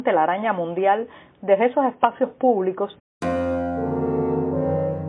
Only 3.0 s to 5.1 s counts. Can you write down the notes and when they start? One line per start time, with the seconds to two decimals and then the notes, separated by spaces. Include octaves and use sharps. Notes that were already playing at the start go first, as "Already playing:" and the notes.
3.22 F2
3.76 D3 D#3 A#3 F#4 A4
4.52 F#2 D#3 C4 B4 C#5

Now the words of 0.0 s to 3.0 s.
telaraña mundial desde esos espacios públicos